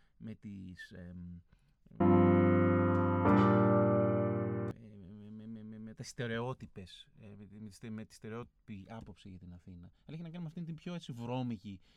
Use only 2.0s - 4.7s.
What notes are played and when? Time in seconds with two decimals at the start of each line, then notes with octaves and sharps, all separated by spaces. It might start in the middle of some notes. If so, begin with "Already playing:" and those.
Already playing: G2 F3 C4 F4
3.25 A#2 G3 D4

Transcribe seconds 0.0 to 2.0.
με τις... εμ,